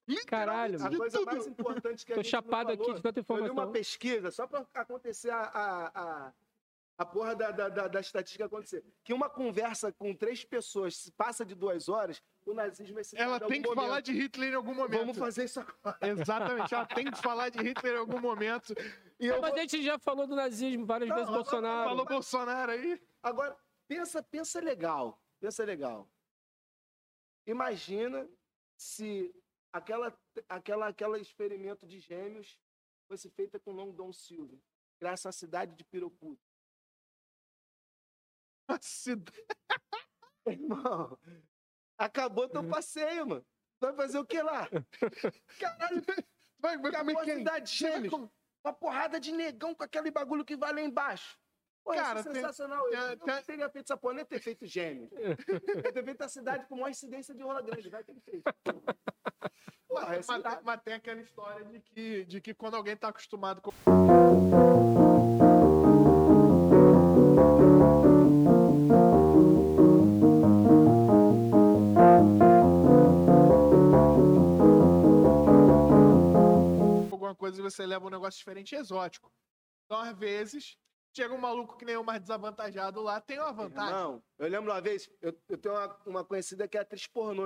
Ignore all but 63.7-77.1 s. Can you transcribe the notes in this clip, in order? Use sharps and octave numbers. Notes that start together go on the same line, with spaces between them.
F#2
F3 B3 F4
F#2
F3 B3 F4
A#2
F3 A#3 D#4
A#2
F3 A#3 D#4
D#2
D3 G#3 D#4
D#2
D3 G#3 D#4
F2
D3 F#3 B3
F2
D3 F#3 B3
D2
D3 F#3 D4
D2
D3 F#3 D4
D3
F3 A#3
D3
F3 A#3
D#2
D#3 F#3
D#2
D#3 F#3
G#2
D#3 A#3
G#2
D#3 A#3
A#2
G#3 D#4
A#2
G#3 D#4
G#2
F3 A#3 F4
G#2
F3 A#3 F4
F2
D3 F3 B3
F2
D3 F3 B3
D2
D3 F#3
D2
D3 F#3
F2
D#3 G#3 B3
F2
D#3 G#3 B3
D2
D3 G#3 B3 D4
D2
D3 G#3 B3 D4
F2
F3 G#3
F2
F3 G#3